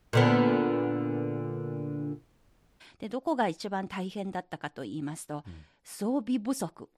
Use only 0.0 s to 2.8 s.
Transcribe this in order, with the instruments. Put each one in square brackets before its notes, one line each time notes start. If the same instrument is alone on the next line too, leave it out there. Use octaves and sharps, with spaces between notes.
[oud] A#2 D3 B3